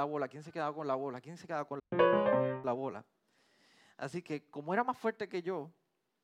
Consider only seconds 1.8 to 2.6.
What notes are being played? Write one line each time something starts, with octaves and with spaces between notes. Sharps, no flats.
F3
B4 C#5
G#3
C5 D5
C3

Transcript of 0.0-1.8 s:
bola. ¿Quién se quedaba con la bola? ¿Quién se quedaba con